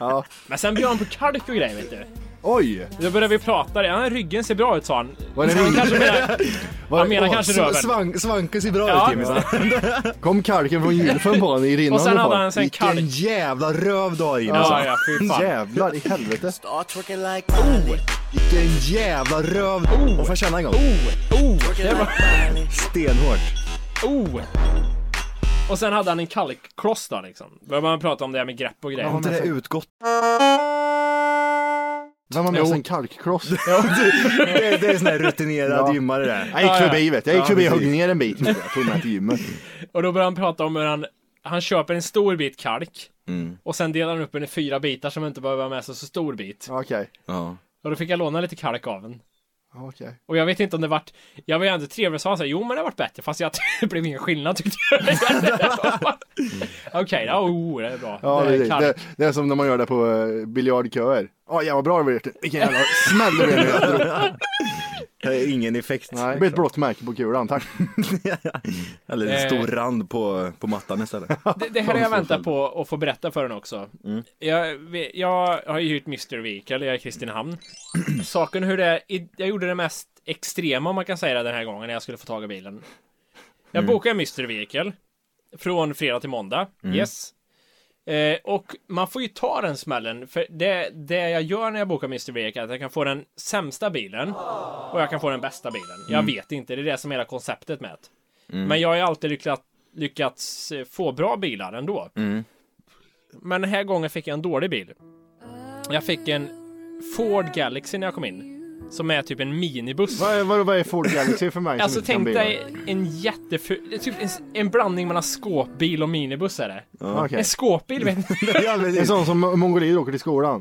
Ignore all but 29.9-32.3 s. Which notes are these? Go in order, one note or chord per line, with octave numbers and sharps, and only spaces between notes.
A#3
A#3
C#4
D4